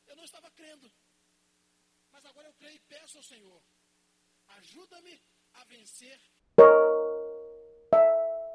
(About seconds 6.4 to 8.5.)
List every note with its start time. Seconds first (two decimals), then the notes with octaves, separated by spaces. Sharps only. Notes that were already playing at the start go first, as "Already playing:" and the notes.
6.58 A#4 C#5 D#5
7.93 E5